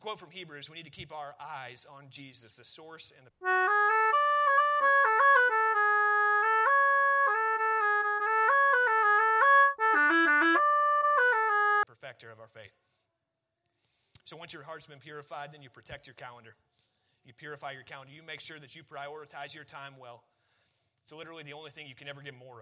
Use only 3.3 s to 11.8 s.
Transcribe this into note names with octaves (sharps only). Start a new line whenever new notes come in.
F#4
G#4
A4
D5
C#5
D5
C#5
A4
C#5
B4
A4
G#4
A4
C#5
G#4
A4
A4
G#4
G#4
G#4
A4
C#5
B4
A4
G#4
A4
C#5
A4
D4
E4
D4
E4
D5
D5
B4
A4
G#4